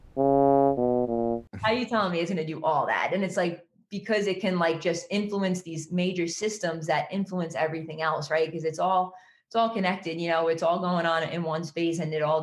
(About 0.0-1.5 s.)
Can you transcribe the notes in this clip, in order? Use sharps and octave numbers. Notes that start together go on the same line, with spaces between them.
C#3
B2
A#2